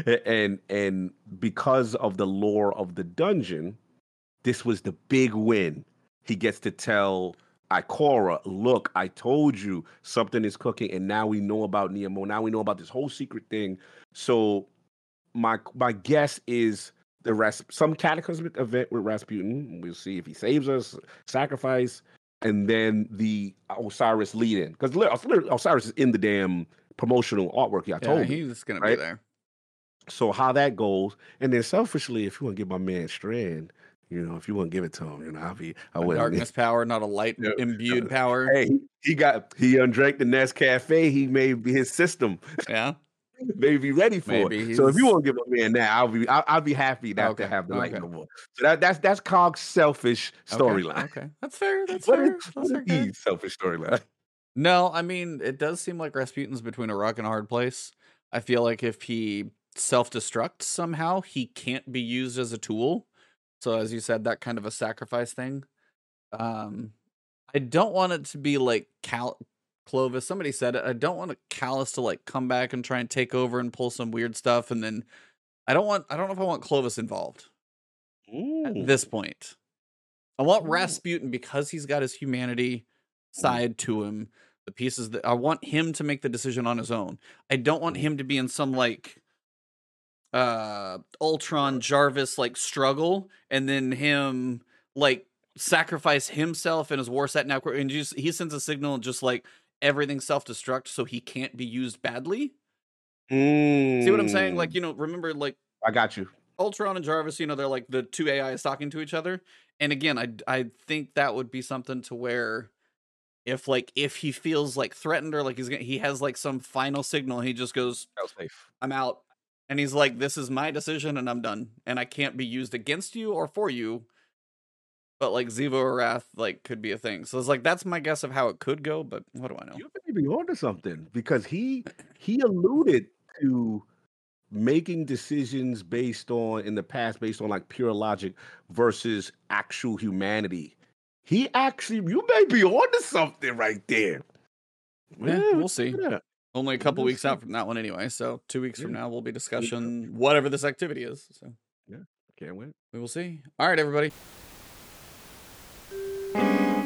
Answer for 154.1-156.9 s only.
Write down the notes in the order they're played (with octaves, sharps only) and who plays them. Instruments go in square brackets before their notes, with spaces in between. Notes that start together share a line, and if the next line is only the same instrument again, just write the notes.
[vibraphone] G4
[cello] G3 C#4 [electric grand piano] G#3 B3 [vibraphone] D4 C5 G#5